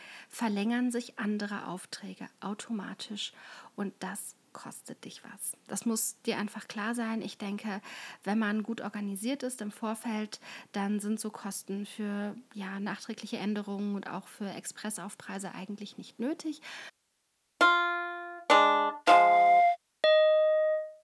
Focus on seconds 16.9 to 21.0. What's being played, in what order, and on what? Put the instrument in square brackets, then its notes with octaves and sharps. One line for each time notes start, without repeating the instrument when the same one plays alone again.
[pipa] F4
G#3 D4
[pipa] F3 G#3 [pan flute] F5
[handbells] D#5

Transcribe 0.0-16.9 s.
verlängern sich andere Aufträge automatisch und das kostet dich was. Das muss dir einfach klar sein. Ich denke, wenn man gut organisiert ist im Vorfeld, dann sind so Kosten für ja, nachträgliche Änderungen und auch für Expressaufpreise eigentlich nicht nötig.